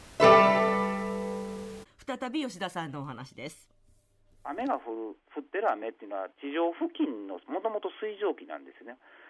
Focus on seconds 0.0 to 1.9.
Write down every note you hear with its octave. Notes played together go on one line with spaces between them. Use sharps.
G3 A4 B4 E5